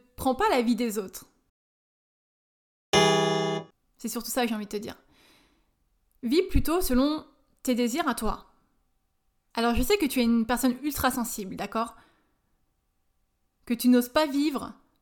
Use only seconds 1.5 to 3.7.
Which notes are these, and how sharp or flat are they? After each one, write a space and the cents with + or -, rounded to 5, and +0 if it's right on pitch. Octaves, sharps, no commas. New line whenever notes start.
E3 -30 G3 +0 G#4 +0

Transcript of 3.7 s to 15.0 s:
C'est surtout ça que j'ai envie de te dire. Vis plutôt selon tes désirs à toi. Alors je sais que tu es une personne ultra sensible, d'accord? Que tu n'oses pas vivre